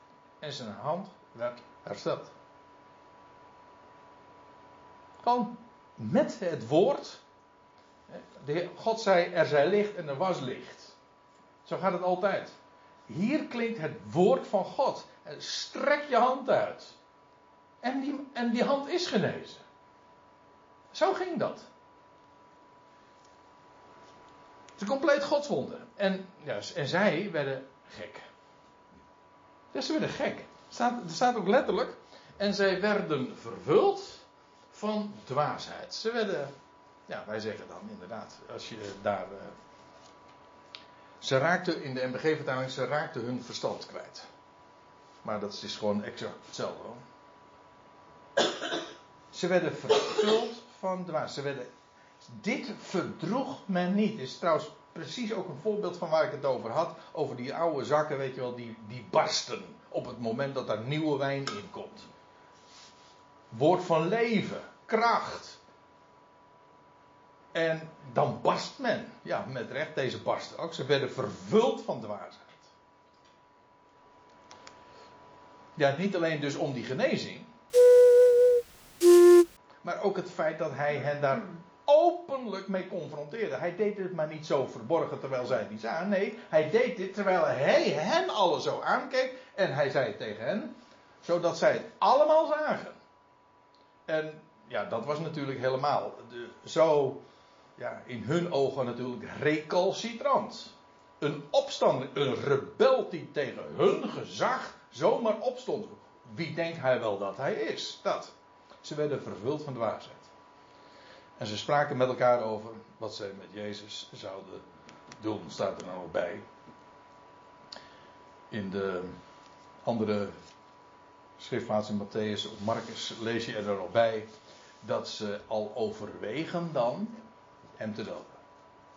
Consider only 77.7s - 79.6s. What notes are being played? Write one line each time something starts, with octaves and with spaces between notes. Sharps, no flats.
B4
F4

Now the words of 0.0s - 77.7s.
En zijn hand werd hersteld. Gewoon met het woord. God zei: er zij licht en er was licht. Zo gaat het altijd. hier klinkt het woord van God. Strek je hand uit. En die, en die hand is genezen. Zo ging dat. Het is compleet godswonder. En, ja, en zij werden gek. Ze werden gek. Staat, er staat ook letterlijk. En zij werden vervuld van dwaasheid. Ze werden, ja, wij zeggen dan inderdaad, als je daar. Uh, ze raakten in de MBG-vertaling, ze raakten hun verstand kwijt. Maar dat is gewoon exact hetzelfde hoor. Ze werden vervuld van dwaas. Ze werden, dit verdroeg men niet. Is trouwens precies ook een voorbeeld van waar ik het over had. Over die oude zakken, weet je wel, die, die barsten. Op het moment dat er nieuwe wijn in komt. Woord van leven, kracht. En dan barst men. Ja, met recht, deze barsten ook. Ze werden vervuld van dwaasheid. Ja, niet alleen dus om die genezing.